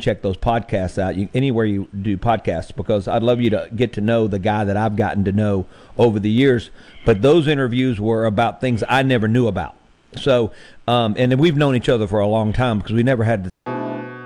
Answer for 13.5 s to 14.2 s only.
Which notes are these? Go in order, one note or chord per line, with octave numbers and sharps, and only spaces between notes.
G#2 B2 E3 A3 D4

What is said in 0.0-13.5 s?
check those podcasts out. You, anywhere you do podcasts, because I'd love you to get to know the guy that I've gotten to know over the years. But those interviews were about things I never knew about. So, um, and we've known each other for a long time because we never had the